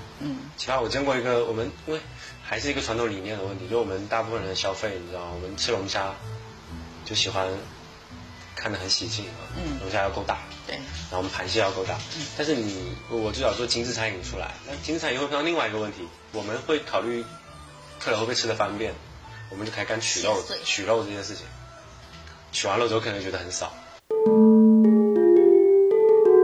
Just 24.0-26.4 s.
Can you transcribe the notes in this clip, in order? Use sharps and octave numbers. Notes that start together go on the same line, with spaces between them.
A4
A3
G#4
F4
G4
A4
G#4
F#4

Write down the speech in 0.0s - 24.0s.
嗯，奇葩，我见过一个，我们因为还是一个传统理念的问题，就我们大部分人的消费，你知道？我们吃龙虾就喜欢看得很喜庆啊，嗯龙虾要够大，对，然后我们盘蟹要够大，但是你我最早做精致餐饮出来，那精致餐饮会碰到另外一个问题，我们会考虑客人会不会吃的方便，我们就开始干取肉取肉这件事情，取完肉之后可能觉得很少，